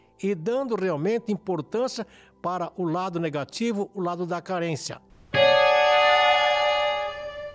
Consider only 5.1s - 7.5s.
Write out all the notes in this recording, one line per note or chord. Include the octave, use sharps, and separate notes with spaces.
G#4 C#5 D5 F#5 A5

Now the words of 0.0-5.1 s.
e dando realmente importância para o lado negativo, o lado da carência.